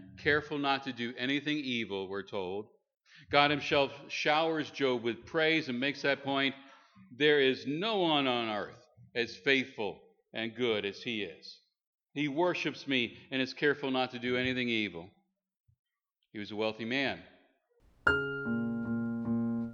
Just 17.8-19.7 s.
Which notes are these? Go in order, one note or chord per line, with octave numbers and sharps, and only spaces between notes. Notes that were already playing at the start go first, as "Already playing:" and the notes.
C#3 F6
A#2
A#2
A#2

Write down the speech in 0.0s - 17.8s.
careful not to do anything evil, we're told. God himself showers Job with praise and makes that point There is no one on earth as faithful and good as he is. He worships me and is careful not to do anything evil. He was a wealthy man.